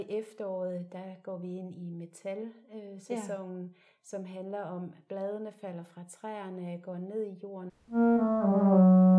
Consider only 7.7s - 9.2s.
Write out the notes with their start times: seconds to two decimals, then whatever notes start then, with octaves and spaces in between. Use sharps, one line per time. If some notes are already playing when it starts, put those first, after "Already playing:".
7.90 A#3
8.18 A3
8.44 G3
8.53 G#3
8.62 G3
8.72 F#3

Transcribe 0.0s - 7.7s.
i efteråret, der går vi ind i metalsæsonen, ja. som handler om, at bladene falder fra træerne, går ned i jorden